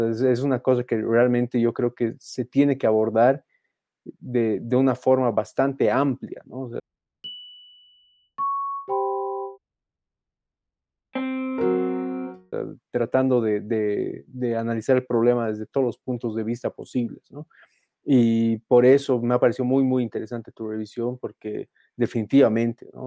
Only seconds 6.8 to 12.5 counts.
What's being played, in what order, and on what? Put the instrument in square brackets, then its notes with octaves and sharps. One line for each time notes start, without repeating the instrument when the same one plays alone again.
[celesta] F#7
C#6
G4 C5 G5 B5 C6
[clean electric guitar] C4
[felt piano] F#3 A#4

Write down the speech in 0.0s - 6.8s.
Es, una cosa que realmente yo creo que se tiene que abordar de, de una forma bastante amplia,